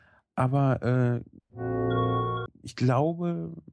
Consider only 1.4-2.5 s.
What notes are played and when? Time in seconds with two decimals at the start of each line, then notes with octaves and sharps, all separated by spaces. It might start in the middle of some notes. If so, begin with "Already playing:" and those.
1.54 A#1 F2 F#4
1.91 A#4 C#6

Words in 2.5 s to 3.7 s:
ich glaube,